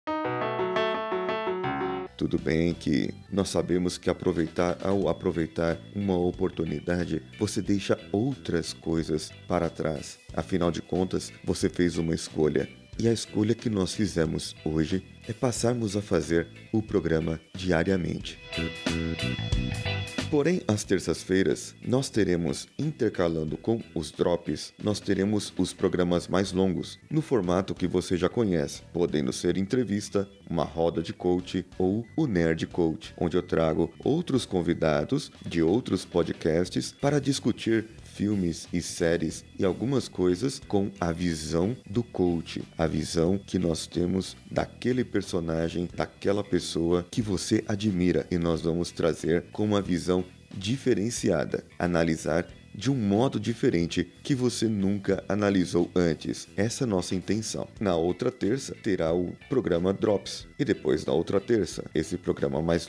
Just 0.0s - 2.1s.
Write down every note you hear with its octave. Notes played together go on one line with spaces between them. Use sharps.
D#4
B2
A3
F#3
A3
A3
F#3
A3
F#3
C#2
F#3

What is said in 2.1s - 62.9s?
Tudo bem que nós sabemos que aproveitar ao aproveitar uma oportunidade, você deixa outras coisas para trás. Afinal de contas, você fez uma escolha. E a escolha que nós fizemos hoje é passarmos a fazer o programa diariamente. Porém, às terças-feiras, nós teremos, intercalando com os drops, nós teremos os programas mais longos, no formato que você já conhece, podendo ser entrevista, uma roda de coach ou o Nerd Coach, onde eu trago outros convidados de outros podcasts para discutir filmes e séries e algumas coisas com a visão do coach, a visão que nós temos daquele personagem, daquela pessoa que você admira. E nós vamos trazer com uma visão diferenciada, analisar de um modo diferente que você nunca analisou antes. Essa é nossa intenção. Na outra terça terá o programa Drops e depois na outra terça esse programa mais